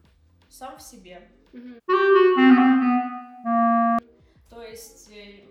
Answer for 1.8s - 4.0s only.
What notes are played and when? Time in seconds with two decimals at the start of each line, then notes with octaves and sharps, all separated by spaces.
1.89 F#4
1.93 G4
2.15 F#4
2.37 C4
2.50 B3
2.58 C4
2.80 B3
3.45 A#3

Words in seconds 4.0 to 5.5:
То есть э,